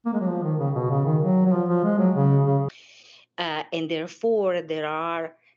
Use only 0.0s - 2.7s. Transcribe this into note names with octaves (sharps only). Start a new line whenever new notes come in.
A#3
G#3
F#3
F3
D#3
C#3
B2
C#3
D#3
F#3
F#3
F3
F3
G#3
F#3
C#3
C#3